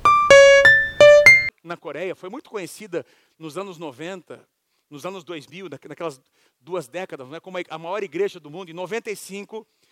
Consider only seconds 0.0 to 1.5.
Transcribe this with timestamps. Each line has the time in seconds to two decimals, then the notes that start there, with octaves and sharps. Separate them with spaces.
0.05 D6
0.30 C#5
0.65 A6
1.01 D5
1.26 C7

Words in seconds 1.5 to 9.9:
na Coreia, foi muito conhecida nos anos 90, nos anos 2000, naquelas duas décadas, não é como a maior igreja do mundo. Em 95,